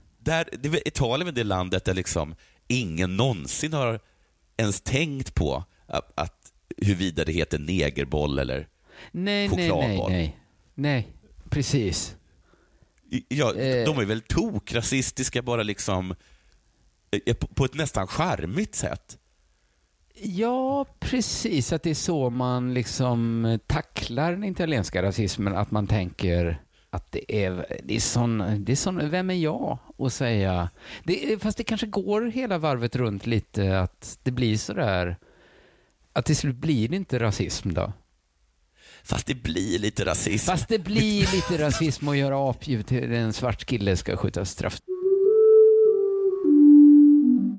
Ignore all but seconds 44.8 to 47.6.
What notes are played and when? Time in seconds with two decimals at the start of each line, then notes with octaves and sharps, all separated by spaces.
44.89 F#4
45.04 G4
45.15 G4
45.25 A4
45.66 A4
45.77 A4
45.86 G4
46.28 F#4
46.44 D4
47.21 B3
47.38 G3